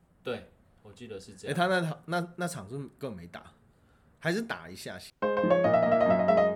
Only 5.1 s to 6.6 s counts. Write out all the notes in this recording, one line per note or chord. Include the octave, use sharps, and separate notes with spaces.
G#3 C5
C5
F3
C#5
A#2 D#5
E5
A#3 D#5
E5
D#5
F#2 E5
D#5
G#3 E5
D#5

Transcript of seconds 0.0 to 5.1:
对，我记得是这样哎、样。他那场那那场是不是根本没打，还是打一下下？